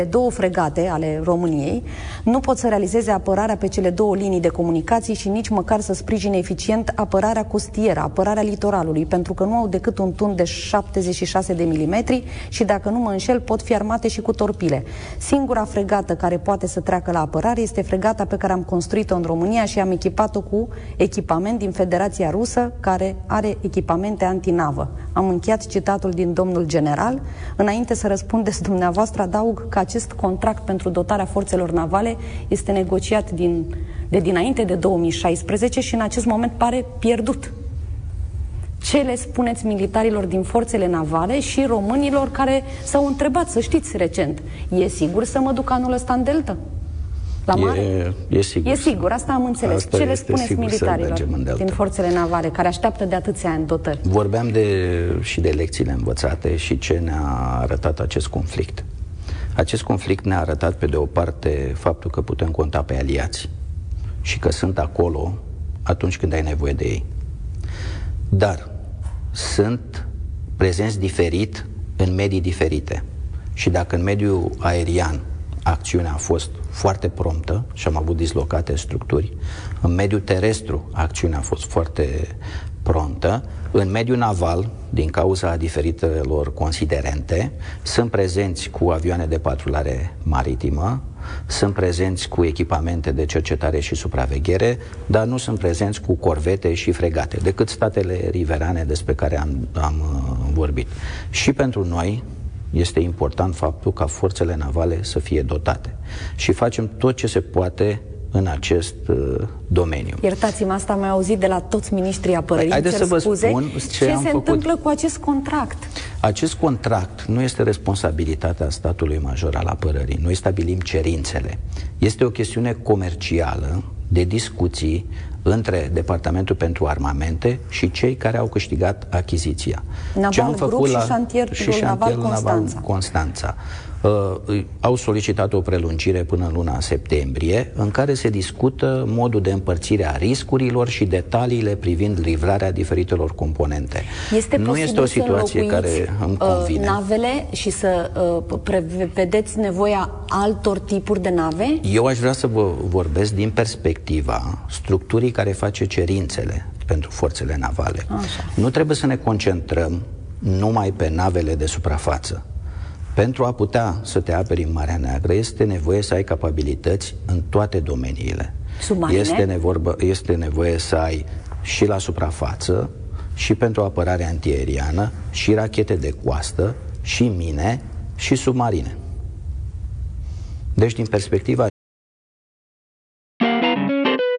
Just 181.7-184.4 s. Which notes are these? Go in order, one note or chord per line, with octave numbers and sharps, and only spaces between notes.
A#3 G4 A#4 F5 F#5
B3 E4 B4 F5 A5 A#5
G2 C#3
C#4
C4 D4 G4 A4 A#4 C5
B4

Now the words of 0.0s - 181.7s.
două fregate ale României nu pot să realizeze apărarea pe cele două linii de comunicații și nici măcar să sprijine eficient apărarea costieră, apărarea litoralului, pentru că nu au decât un tun de 76 6 de milimetri și, dacă nu mă înșel, pot fi armate și cu torpile. Singura fregată care poate să treacă la apărare este fregata pe care am construit-o în România și am echipat-o cu echipament din Federația Rusă, care are echipamente antinavă. Am încheiat citatul din domnul general. Înainte să răspundeți dumneavoastră, adaug că acest contract pentru dotarea forțelor navale este negociat din, de dinainte de 2016 și în acest moment pare pierdut. Ce le spuneți militarilor din forțele navale și românilor care s-au întrebat, să știți, recent, e sigur să mă duc anul ăsta în Delta? La mare? E, e sigur. E sigur, asta am înțeles. Asta Ce le este spuneți sigur să militarilor mergem în Delta. din forțele navale care așteaptă de atâția ani dotări? Vorbeam de, și de lecțiile învățate și ce ne-a arătat acest conflict. Acest conflict ne-a arătat, pe de o parte, faptul că putem conta pe aliați și că sunt acolo atunci când ai nevoie de ei. Dar sunt prezenți diferit în medii diferite. Și dacă în mediul aerian acțiunea a fost foarte promptă și am avut dislocate structuri, în mediul terestru acțiunea a fost foarte promptă, în mediul naval, din cauza diferitelor considerente, sunt prezenți cu avioane de patrulare maritimă, sunt prezenți cu echipamente de cercetare și supraveghere, dar nu sunt prezenți cu corvete și fregate, decât statele riverane despre care am, am uh, vorbit. Și pentru noi, este important faptul ca forțele navale să fie dotate. Și facem tot ce se poate în acest uh, domeniu. Iertați-mă, asta am mai auzit de la toți ministrii apărării. Haideți să vă scuze. spun ce, ce am se făcut. întâmplă cu acest contract? Acest contract nu este responsabilitatea statului major al apărării. Noi stabilim cerințele. Este o chestiune comercială de discuții între Departamentul pentru Armamente și cei care au câștigat achiziția. Naval Ce am Grup făcut și la, șantierul și șantierul Naval Constanța. Constanța. Uh, au solicitat o prelungire până în luna septembrie, în care se discută modul de împărțire a riscurilor și detaliile privind livrarea diferitelor componente. Este nu este o situație să care îmi convine. Uh, navele și să uh, prevedeți nevoia altor tipuri de nave? Eu aș vrea să vă vorbesc din perspectiva structurii care face cerințele pentru forțele navale. Așa. Nu trebuie să ne concentrăm numai pe navele de suprafață. Pentru a putea să te aperi în Marea Neagră, este nevoie să ai capabilități în toate domeniile. Submarine? Este, nevorbă, este nevoie să ai și la suprafață, și pentru apărare antiaeriană, și rachete de coastă, și mine, și submarine. Deci, din perspectiva